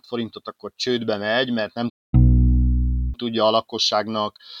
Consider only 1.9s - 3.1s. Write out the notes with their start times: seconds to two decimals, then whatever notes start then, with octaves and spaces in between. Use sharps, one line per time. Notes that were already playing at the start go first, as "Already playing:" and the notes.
2.14 B1